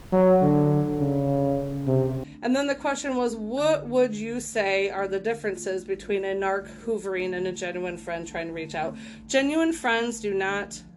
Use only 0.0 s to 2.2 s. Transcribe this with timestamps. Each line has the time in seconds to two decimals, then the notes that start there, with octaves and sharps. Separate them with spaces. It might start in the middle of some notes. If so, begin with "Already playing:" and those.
0.12 F#3
0.41 D3
1.00 C#3
1.87 C3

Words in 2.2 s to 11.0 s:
And then the question was what would you say are the differences between a narc hoovering and a genuine friend trying to reach out? Genuine friends do not